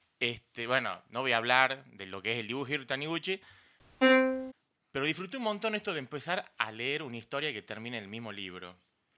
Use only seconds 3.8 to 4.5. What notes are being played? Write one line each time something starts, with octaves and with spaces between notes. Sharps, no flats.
C4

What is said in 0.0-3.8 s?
Este, bueno, no voy a hablar de lo que es el dibujo Hiro Taniguchi,